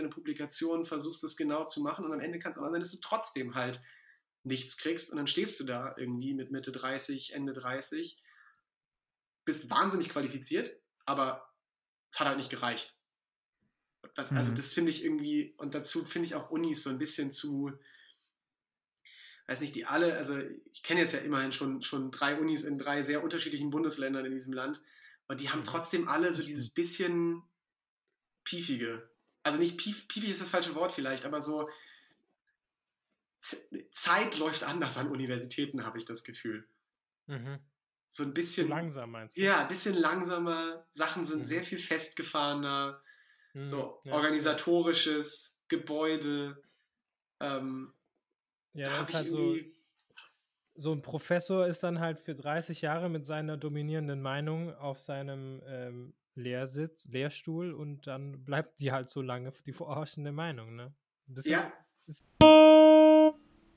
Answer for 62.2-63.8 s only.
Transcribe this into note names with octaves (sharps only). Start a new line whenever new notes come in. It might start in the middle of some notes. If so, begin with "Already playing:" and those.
D#4